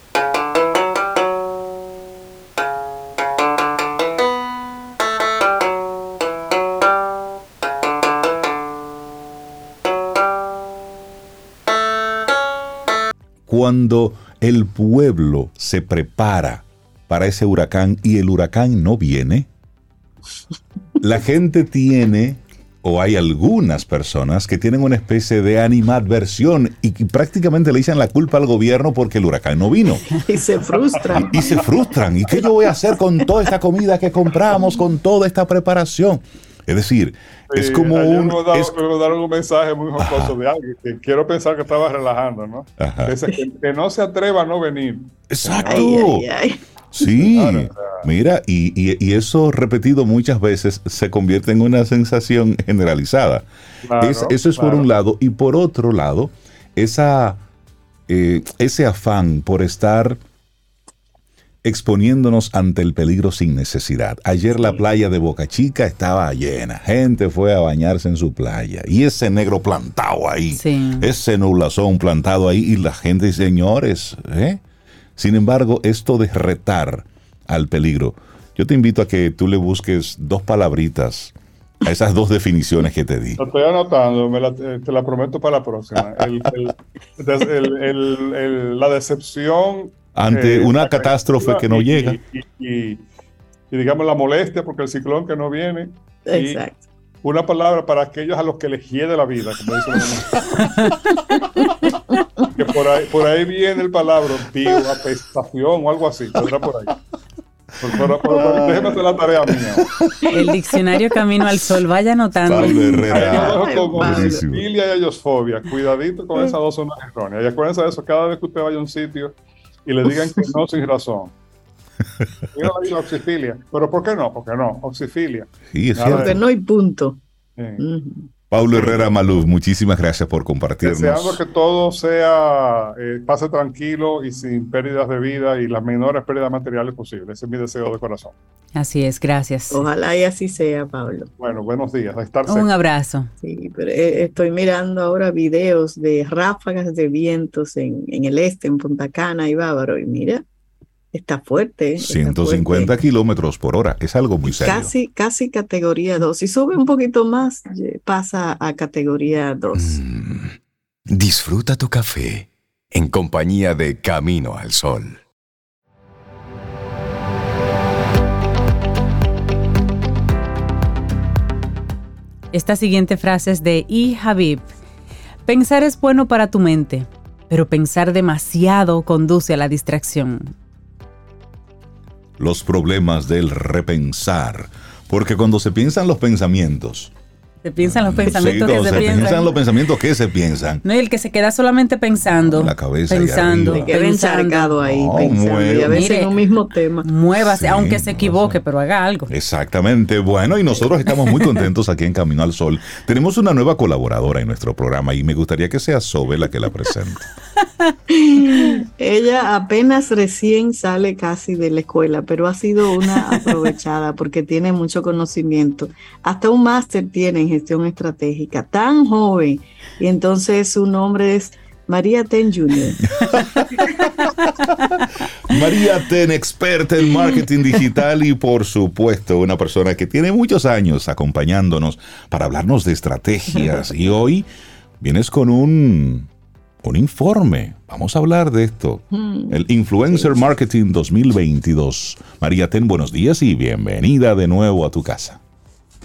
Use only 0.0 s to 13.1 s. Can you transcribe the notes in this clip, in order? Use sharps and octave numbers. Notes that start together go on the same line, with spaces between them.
C#3
D3
E3
F#3
G3
F#3
C#3
C#3
D3
D3
D3
E3
B3
A3
A3
G3
F#3
E3
F#3
G3
C#3
D3
D3
E3
D3
F#3
G3
A3
C#4
A3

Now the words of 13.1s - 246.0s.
Cuando el pueblo se prepara para ese huracán y el huracán no viene, la gente tiene, o hay algunas personas que tienen una especie de animadversión y que prácticamente le echan la culpa al gobierno porque el huracán no vino. Y se frustran. Y se frustran. ¿Y qué yo voy a hacer con toda esta comida que compramos, con toda esta preparación? Es decir, es como un... Me mandaron, es- me un mensaje muy jocoso de alguien que quiero pensar que estaba relajando, ¿no? Ajá. Que, que no se atreva a no venir. Exacto. Ay, ay, ay. Sí, Claro, mira, y, y- y eso repetido muchas veces se convierte en una sensación generalizada. Claro, Es- eso es por un lado. Y por otro lado, esa, eh, ese afán por estar exponiéndonos ante el peligro sin necesidad. Ayer la playa de Boca Chica estaba llena. Gente fue a bañarse en su playa. Y ese negro plantado ahí. Sí. Ese nublazón plantado ahí. Y la gente, señores, ¿eh? Sin embargo, esto de retar al peligro, yo te invito a que tú le busques dos palabritas a esas dos definiciones que te di. Lo estoy anotando, me la- eh, te la prometo para la próxima. El- el- des- el- el- el- la decepción. Ante eh, una catástrofe que no y- llega. Y, y- y digamos la molestia porque el ciclón que no viene. Y Exacto. una palabra para aquellos a los que les hiede la vida, como dicen los Que por ahí, por ahí viene el palabra tío, apestación o algo así. Vendrá por ahí. Por, por- por- por- déjeme hacer la tarea mía. El diccionario Camino al Sol, vaya anotando. Filia y ayosfobia. Cuidadito con esas dos zonas erróneas. Y acuérdense de eso cada vez que usted vaya a un sitio y le digan que no sin razón. Oxifilia. ¿Pero por qué no? Porque no. Oxifilia. Sí, es Nada cierto. Porque no hay punto. Sí. Pablo Herrera Maluf, muchísimas gracias por compartirnos. Deseando que todo sea, eh, pase tranquilo y sin pérdidas de vida y las menores pérdidas materiales posibles. Ese es mi deseo de corazón. Así es, gracias. Ojalá y así sea, Pablo. Bueno, buenos días. A estar Un seco. abrazo. Sí, pero eh, estoy mirando ahora videos de ráfagas de vientos en, en el este, en Punta Cana y Bávaro, y mira, está fuerte. está 150 fuerte. kilómetros por hora. Es algo muy serio. Casi, casi categoría 2. Si sube un poquito más, eh, pasa a categoría 2. Mm. Disfruta tu café en compañía de Camino al Sol. Esta siguiente frase es de I. Habib. Pensar es bueno para tu mente, pero pensar demasiado conduce a la distracción. Los problemas del repensar. Porque cuando se piensan los pensamientos. Se piensan los sí, pensamientos que se, se piensan piensan. los pensamientos que se piensan. No, y el que se queda solamente pensando. La cabeza pensando. Se queda pensando. encharcado ahí, No, pensando, y a veces Mire. en un mismo tema. Muévase, Sí, aunque se no equivoque, sé. pero haga algo. Exactamente. Bueno, y nosotros estamos muy contentos aquí en Camino al Sol. Tenemos una nueva colaboradora en nuestro programa y me gustaría que sea Sobe la que la presente. Ella apenas recién sale casi de la escuela, pero ha sido una aprovechada porque tiene mucho conocimiento. Hasta un máster tiene en gestión estratégica, tan joven. Y entonces su nombre es María Ten Jr. María Ten, experta en marketing digital y por supuesto una persona que tiene muchos años acompañándonos para hablarnos de estrategias. Y hoy vienes con un, un informe. Vamos a hablar de esto. Hmm. El Influencer Marketing 2022. María Ten, buenos días y bienvenida de nuevo a tu casa.